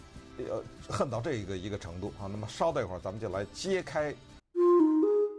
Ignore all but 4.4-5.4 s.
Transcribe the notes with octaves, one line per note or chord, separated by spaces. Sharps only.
F4
D#4
G#4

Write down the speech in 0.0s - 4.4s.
呃恨到这一个一个程度啊。那么稍等一会儿，咱们就来揭开。